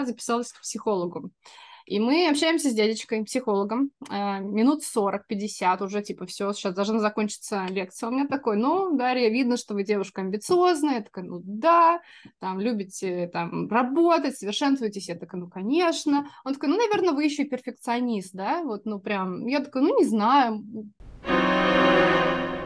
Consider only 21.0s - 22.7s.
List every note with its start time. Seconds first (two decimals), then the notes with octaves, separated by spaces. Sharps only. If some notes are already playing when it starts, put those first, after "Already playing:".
21.25 E3 F#3 C4 D#4 F4 C#5